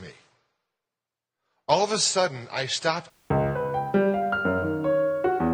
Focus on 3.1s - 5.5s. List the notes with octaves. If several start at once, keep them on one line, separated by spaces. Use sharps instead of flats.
C#2
B4
G5
G3
F5
F6
F#2
D#3
C#5
F#4
E2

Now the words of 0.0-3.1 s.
me. All of a sudden, I stopped